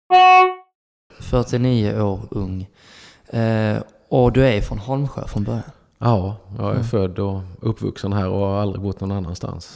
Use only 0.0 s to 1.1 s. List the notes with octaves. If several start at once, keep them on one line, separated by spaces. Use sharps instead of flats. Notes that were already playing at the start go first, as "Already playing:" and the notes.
F#4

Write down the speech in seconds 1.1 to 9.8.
49 år ung. Eh, och du är från Holmsjö från början. Ja, jag är Mm. född och uppvuxen här och har aldrig bott någon annanstans.